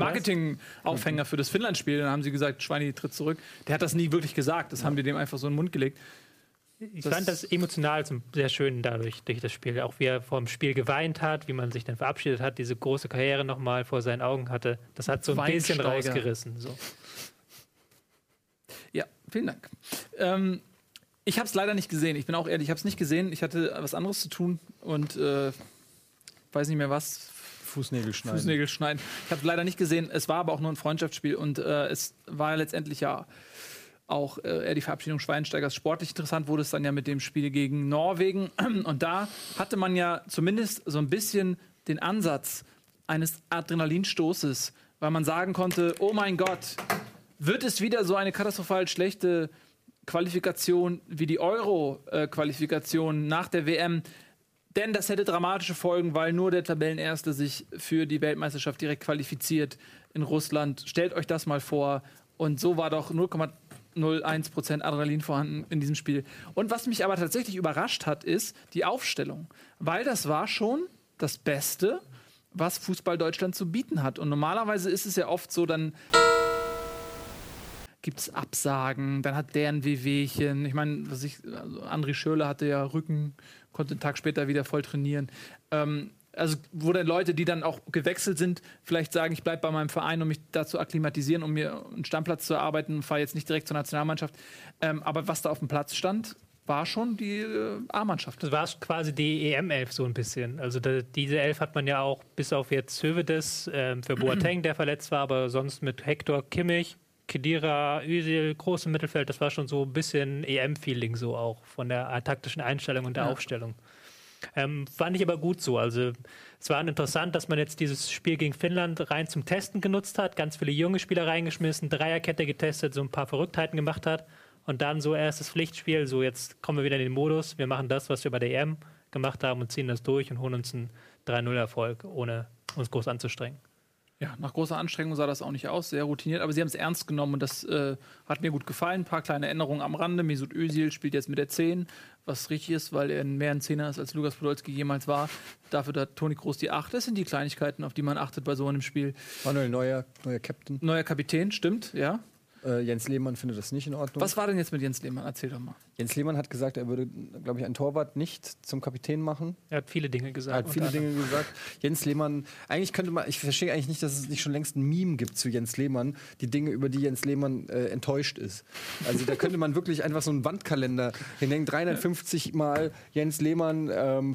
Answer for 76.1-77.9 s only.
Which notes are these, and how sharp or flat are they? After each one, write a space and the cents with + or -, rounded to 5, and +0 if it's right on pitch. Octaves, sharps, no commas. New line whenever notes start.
E4 +0 A#4 +5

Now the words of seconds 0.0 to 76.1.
Marketing-Aufhänger für das Finnland-Spiel. Dann haben sie gesagt, Schweini tritt zurück. Der hat das nie wirklich gesagt. Das haben die dem einfach so in den Mund gelegt. Ich Das- fand das emotional zum- sehr schön dadurch, durch das Spiel. Auch wie er vor dem Spiel geweint hat, wie man sich dann verabschiedet hat, diese große Karriere nochmal vor seinen Augen hatte. Das hat so ein bisschen rausgerissen. So. Ja, vielen Dank. Ähm, ich habe es leider nicht gesehen. Ich bin auch ehrlich, ich habe es nicht gesehen. Ich hatte was anderes zu tun und äh, weiß nicht mehr was. Fußnägel schneiden. Fußnägel schneiden. Ich habe es leider nicht gesehen. Es war aber auch nur ein Freundschaftsspiel und äh, es war letztendlich ja auch äh, die Verabschiedung Schweinsteigers. Sportlich interessant wurde es dann ja mit dem Spiel gegen Norwegen. Und da hatte man ja zumindest so ein bisschen den Ansatz eines Adrenalinstoßes, weil man sagen konnte, oh mein Gott, wird es wieder so eine katastrophal schlechte Qualifikation wie die Euro-Qualifikation nach der WM? Denn das hätte dramatische Folgen, weil nur der Tabellenerste sich für die Weltmeisterschaft direkt qualifiziert in Russland. Stellt euch das mal vor. Und so war doch 0,01% Adrenalin vorhanden in diesem Spiel. Und was mich aber tatsächlich überrascht hat, ist die Aufstellung. Weil das war schon das Beste, was Fußball Deutschland zu bieten hat. Und normalerweise ist es ja oft so, dann